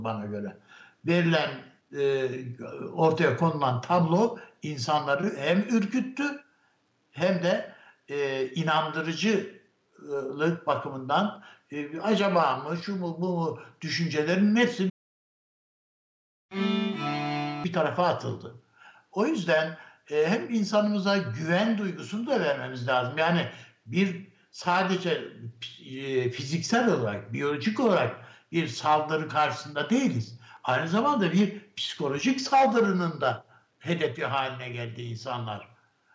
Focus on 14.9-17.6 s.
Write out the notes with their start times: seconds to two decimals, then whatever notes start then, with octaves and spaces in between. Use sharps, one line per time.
16.52 G3 A3
16.95 D3 E4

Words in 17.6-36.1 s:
bir tarafa atıldı. O yüzden e, hem insanımıza güven duygusunu da vermemiz lazım. Yani bir sadece e, fiziksel olarak, biyolojik olarak bir saldırı karşısında değiliz. Aynı zamanda bir psikolojik saldırının da hedefi haline geldi insanlar.